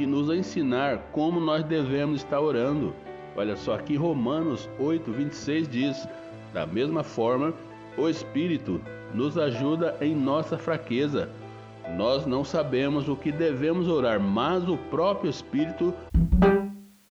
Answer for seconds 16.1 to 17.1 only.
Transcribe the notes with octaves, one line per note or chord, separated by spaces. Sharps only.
E3
F#3
G3